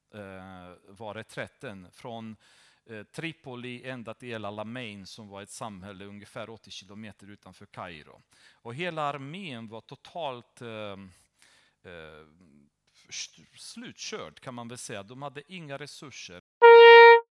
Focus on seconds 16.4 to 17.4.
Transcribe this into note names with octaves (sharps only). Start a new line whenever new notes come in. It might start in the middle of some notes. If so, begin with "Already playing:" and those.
A#4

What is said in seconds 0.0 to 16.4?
eh, var reträtten från Eh, Tripoli ända till El Alamein som var ett samhälle ungefär 80 kilometer utanför Kairo. Och hela armén var totalt eh, eh, slutkört kan man väl säga. De hade inga resurser.